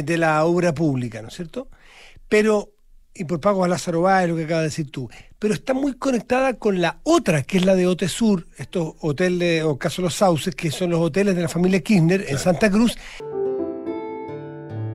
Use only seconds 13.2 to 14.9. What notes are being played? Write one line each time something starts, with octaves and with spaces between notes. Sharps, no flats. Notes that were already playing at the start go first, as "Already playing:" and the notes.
Already playing: D3 A4
G4
C4
E4
E4 A4
D3
A2